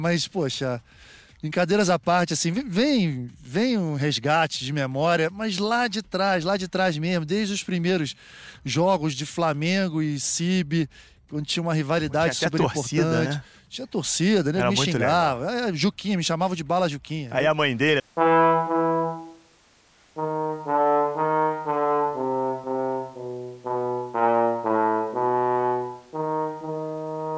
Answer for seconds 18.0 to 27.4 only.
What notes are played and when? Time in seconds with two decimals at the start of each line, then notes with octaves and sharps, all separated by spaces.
18.17 E3
18.68 E3
20.17 D#3
20.66 D3
21.16 D#3
21.66 D3
22.15 C3
22.65 C3
23.15 B2
23.65 B2
24.14 A#2
24.64 A2
25.14 B2
26.13 D#3
26.62 D#3